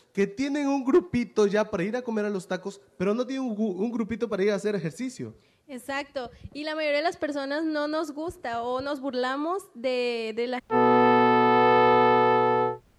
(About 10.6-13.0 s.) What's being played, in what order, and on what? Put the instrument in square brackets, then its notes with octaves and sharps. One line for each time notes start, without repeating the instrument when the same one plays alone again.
[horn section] B2 B3 A4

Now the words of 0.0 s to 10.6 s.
que tienen un grupito ya para ir a comer a los tacos, pero no tienen un grupito para ir a hacer ejercicio. Exacto. Y la mayoría de las personas no nos gusta o nos burlamos de, de, la